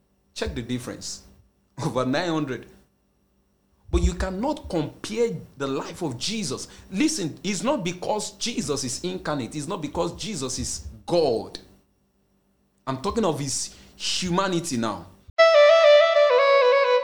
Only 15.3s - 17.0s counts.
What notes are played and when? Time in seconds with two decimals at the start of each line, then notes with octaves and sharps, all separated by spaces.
15.39 E5
15.55 D5
15.69 E5
15.84 D5
16.00 E5
16.15 D5
16.30 B4
16.38 C#5
16.62 B4
16.72 C#5
16.84 B4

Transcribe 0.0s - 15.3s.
Check the difference. Over 900. But you cannot compare the life of Jesus. Listen, it's not because Jesus is incarnate, it's not because Jesus is God. I'm talking of his humanity now.